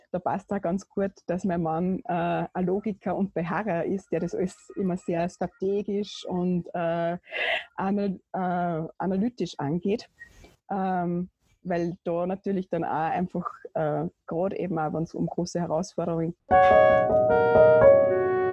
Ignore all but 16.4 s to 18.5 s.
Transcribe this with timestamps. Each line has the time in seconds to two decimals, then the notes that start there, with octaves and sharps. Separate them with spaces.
16.51 C#5 F#5
16.71 D#5
16.90 F#5
17.10 D#5
17.29 A#4 F#5
17.55 D#5
17.81 C#5
18.08 F#4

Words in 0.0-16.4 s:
da passt da ganz gut, dass mein Mann äh, ein Logiker und Beharrer ist, der das alles immer sehr strategisch und äh, anal äh, analytisch angeht. Ähm, weil da natürlich dann auch einfach, äh, gerade eben auch, wenn es um große Herausforderungen